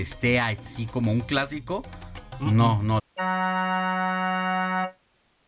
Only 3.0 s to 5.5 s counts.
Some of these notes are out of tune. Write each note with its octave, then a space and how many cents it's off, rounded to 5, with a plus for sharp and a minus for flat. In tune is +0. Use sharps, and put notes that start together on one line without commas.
F#3 +0 F#5 +10 A#5 +0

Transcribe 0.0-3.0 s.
esté así como un clásico, no, no